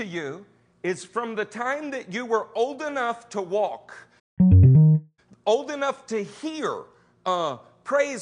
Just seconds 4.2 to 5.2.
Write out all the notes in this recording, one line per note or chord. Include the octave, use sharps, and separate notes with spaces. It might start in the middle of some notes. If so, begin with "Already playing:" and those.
F#3
F#2
C3
D#3